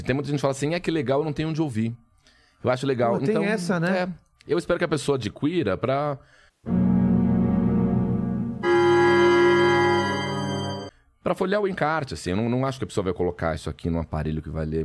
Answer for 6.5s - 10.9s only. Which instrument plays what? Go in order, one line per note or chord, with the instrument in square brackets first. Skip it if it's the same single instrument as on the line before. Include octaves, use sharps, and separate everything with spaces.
[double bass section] F1 A#1 B2 F#3 G#3 A#3
[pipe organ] G2 C#3 G6 [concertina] C#4 G#4 B5 [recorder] F4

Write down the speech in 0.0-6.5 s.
Tem muita gente que fala assim, é que legal, eu não tenho onde ouvir. Eu acho legal. Pô, tem então, essa, né? é, eu espero que a pessoa adquira pra,